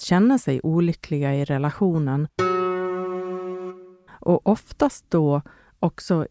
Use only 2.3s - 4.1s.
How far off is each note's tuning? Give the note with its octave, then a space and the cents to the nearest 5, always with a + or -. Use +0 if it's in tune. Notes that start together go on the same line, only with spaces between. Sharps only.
F#3 -15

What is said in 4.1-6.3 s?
och oftast då också